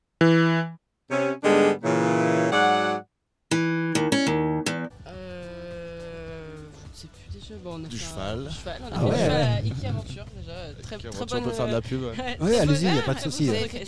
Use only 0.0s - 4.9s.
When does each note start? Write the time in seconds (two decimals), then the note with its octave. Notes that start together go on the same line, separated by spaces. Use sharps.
0.21 E3
1.11 C3 C#4
1.43 G#2 D3 G3 G#3 B3 D4
1.83 A#2 C#3 E3
2.51 G#2 F#3 F#4 D5 F#5
3.51 E3
3.95 D#2
4.12 C#4
4.27 D#2
4.66 E2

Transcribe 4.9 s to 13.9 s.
Euh, sais plus déjà. Bon, on a Du fait cheval. du cheval. On a Ah fait ouais. cheval à Iki Aventure déjà. Très, Iki très Aventure, bonne. on peut faire de la euh, pub, ouais. très Oui, bonne- allez-y, y a ah, pas de très souci, ouais.